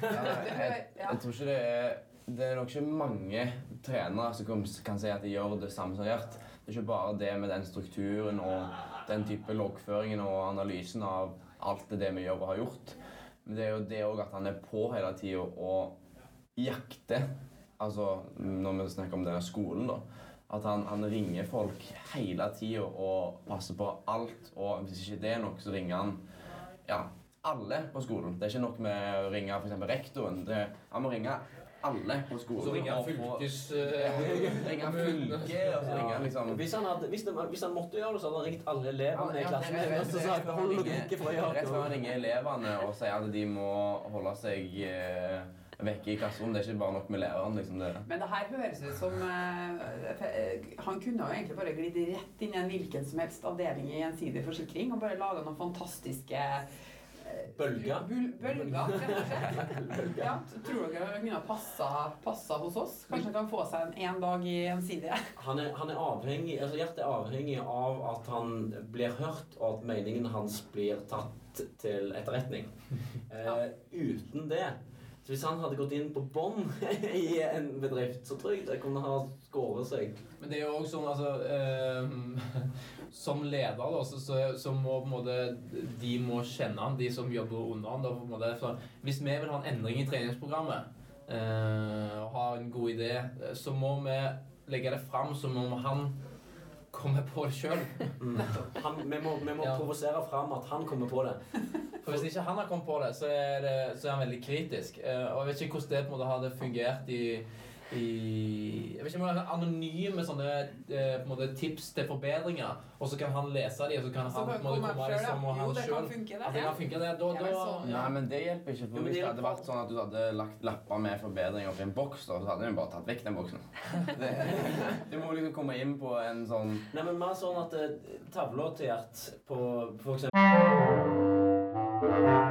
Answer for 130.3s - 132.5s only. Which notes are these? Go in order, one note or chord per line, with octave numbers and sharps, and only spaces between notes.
G3
F3
D3
C3
F2
G2
A2
F2
G2
C3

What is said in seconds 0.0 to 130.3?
Jeg, jeg tror ikke det er Det er nok ikke mange trenere som kan- si at de gjør det samme som Gjert. Det er ikke bare det med den strukturen og den type loggføringen og analysen av alt det, det vi gjør og har gjort. Men det er jo det òg at han er på hele tida og jakter. Altså når vi snakker om denne skolen, da. At han, han ringer folk hele tida og passer på alt. Og hvis ikke det er nok, så ringer han ja, alle på skolen. Det er ikke nok med å ringe f.eks. rektoren. Det, han må ringe alle på skolen. Så ringer han fylkes... Eh, ringer fylke, og så ringer han liksom Hvis han, hadde, hvis, det, hvis han måtte gjøre det, så hadde han ringt alle elevene i klassen. Ja, rett- før han ringer- han ringer elevene og sier at de må holde seg eh, vekke i klasserommet. Det er ikke bare nok med læreren. liksom det. Men det her høres ut som eh, Han kunne jo egentlig bare glidd rett inn i en hvilken som helst avdeling i Gjensidig forsikring og bare laga noen fantastiske uh, Bølger. Bølger, rett og slett. Ja, tror dere han kunne ha passa, passa hos oss? Kanskje han kan få seg en, én dag i Gjensidige? Han er, han er avhengig altså Gjert er avhengig av at han blir hørt, og at meningen hans blir tatt til etterretning. Eh, uten det så Hvis han hadde gått inn på bånn i en bedrift, så tror jeg det kunne ha skåret seg. Men det er jo også sånn, altså eh, Som leder, da, så, så, så må på en måte de må kjenne han, de som jobber under han. Da, på en måte, for hvis vi vil ha en endring i treningsprogrammet eh, og ha en god idé, så må vi legge det fram som om han kommer på det sjøl. Mm. vi må, vi må Ja. provosere fram at han kommer på det. For hvis ikke han har kommet på det, så er, det, så er han veldig kritisk. Eh, og jeg vet ikke hvordan det på en måte hadde fungert i, i Jeg vet ikke om det er anonyme sånne eh, på en måte, tips til forbedringer, og så kan han lese de, og så kan Så han på en måte komme selv, liksom, og Jo, han det kan selv- funke, det. At det kan funke, det. Da, da, så- Nei, men det hjelper ikke. For Hvis det hadde vært sånn at du hadde lagt lapper med forbedringer oppi en boks, da, så hadde vi bare tatt vekk den boksen. Det, du må liksom komme inn på en sånn Nei, men mer sånn at eh, tavla til Gjert f.eks.